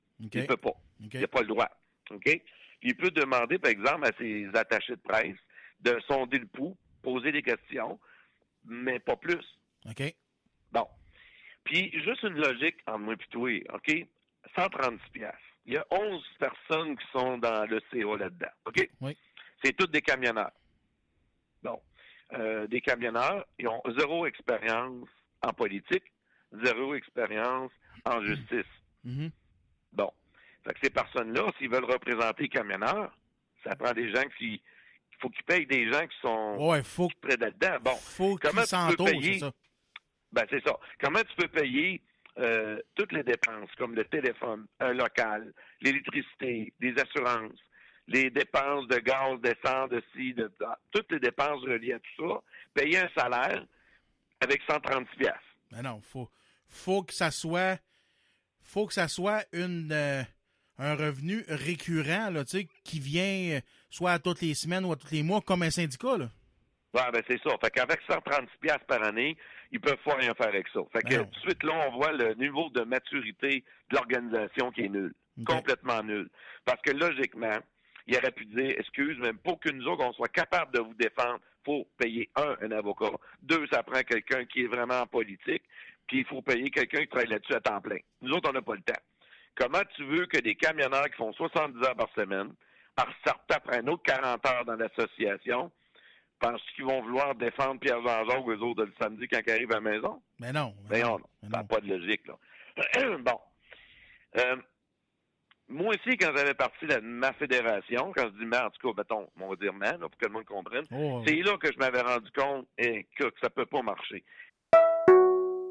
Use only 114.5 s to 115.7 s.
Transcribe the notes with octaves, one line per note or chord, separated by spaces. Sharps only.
E5
F#4